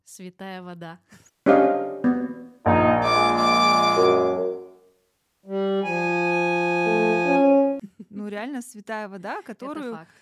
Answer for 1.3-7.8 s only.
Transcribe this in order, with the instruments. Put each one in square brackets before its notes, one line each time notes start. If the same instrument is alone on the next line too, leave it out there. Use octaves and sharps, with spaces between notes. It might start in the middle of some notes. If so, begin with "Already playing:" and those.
[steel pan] C#4 D4 G4 C5 D#5 F5
B3
[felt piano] A#1 [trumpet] D#4
[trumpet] G#3 [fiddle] D6
[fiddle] D6
[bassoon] F#2
[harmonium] G3
F3 G#5
[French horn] A3
C#4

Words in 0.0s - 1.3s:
Святая вода.